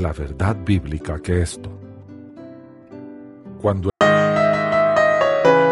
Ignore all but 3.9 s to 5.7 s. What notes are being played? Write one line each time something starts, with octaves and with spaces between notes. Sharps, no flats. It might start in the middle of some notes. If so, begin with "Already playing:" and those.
G#2 D#3 D#5
E5
E5
E5
D#5
C#5
C#3 E3 B4